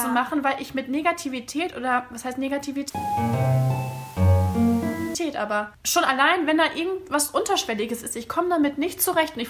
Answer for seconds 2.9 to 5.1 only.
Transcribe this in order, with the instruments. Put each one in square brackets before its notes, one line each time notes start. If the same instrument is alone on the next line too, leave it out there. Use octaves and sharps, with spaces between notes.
[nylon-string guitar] G#5
A#2
C3
A5
F#2
A#3
E4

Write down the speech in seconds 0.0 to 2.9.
zu machen, weil ich mit Negativität oder was heißt Negativität,